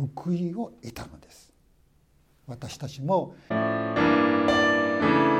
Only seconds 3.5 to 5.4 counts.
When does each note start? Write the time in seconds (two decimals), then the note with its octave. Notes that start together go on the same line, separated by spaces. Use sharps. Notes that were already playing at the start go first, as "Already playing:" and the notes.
Already playing: A2 F3 C#4 D5 E5
3.96 G2 E3 A#3 D4
4.48 D5
5.00 C#3 E3 A3 D4